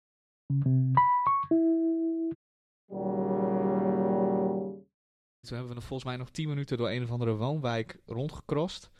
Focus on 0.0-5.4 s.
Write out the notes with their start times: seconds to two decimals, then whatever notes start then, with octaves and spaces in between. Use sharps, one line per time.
0.50 C#3
0.66 C3
0.97 B5
1.27 C#6
1.51 E4
2.91 D#2 A#2 C#3 F#3 G3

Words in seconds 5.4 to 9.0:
Toen hebben we nog volgens mij nog 10 minuten door een of andere woonwijk rondgecrossed.